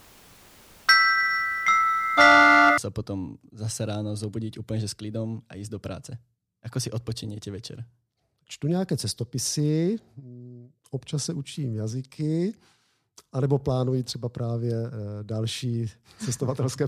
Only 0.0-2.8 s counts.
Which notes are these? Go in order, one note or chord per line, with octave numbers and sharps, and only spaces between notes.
E6 G6 B6
E6 C7
D4 F5 D#6 B6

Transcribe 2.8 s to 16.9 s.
se potom zase ráno zobudiť úplně že s klidom a jít do práce? Ako si odpočinete večer? Čtu nějaké cestopisy, občas se učím jazyky, anebo plánuji třeba právě eh, další cestovatelské